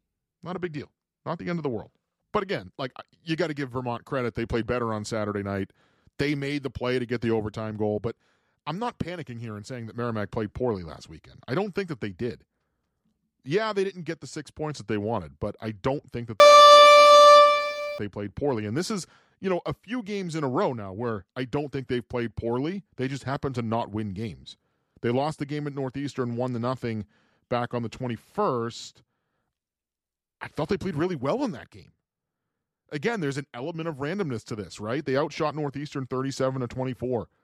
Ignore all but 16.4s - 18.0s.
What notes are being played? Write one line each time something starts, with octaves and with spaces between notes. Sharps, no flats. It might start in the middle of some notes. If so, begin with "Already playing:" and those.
Already playing: D5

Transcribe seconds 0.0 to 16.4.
Not a big deal. Not the end of the world. But again, like you got to give Vermont credit. They played better on Saturday night. They made the play to get the overtime goal, but I'm not panicking here and saying that Merrimack played poorly last weekend. I don't think that they did. Yeah, they didn't get the six points that they wanted, but I don't think that